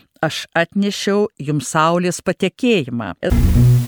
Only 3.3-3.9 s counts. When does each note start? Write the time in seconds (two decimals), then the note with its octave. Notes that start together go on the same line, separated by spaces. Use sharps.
3.31 B2
3.37 C3
3.43 F2
3.49 A2
3.54 B2